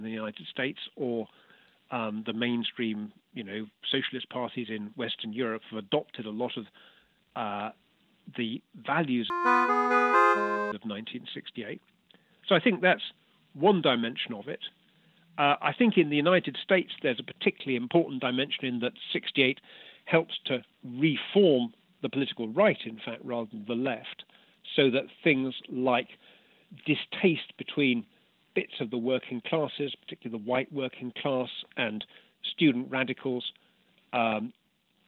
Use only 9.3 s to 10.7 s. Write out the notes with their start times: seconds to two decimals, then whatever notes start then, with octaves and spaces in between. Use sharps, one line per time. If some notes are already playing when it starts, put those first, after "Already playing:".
Already playing: F4
9.45 B3 B4
9.68 B3 G#4
9.90 G#4 B4
10.13 F4 C5
10.35 G#3